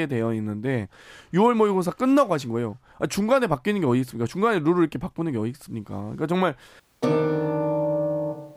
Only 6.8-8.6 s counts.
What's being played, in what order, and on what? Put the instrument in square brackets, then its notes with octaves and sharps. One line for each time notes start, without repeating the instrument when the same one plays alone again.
[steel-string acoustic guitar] F2 D3 D#3 D4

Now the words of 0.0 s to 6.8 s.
되어 있는데 6월 모의고사 끝나고 하신 거예요. 아, 중간에 바뀌는 게 어디 있습니까? 중간에 룰을 이렇게 바꾸는 게 어디 있습니까? 그러니까 정말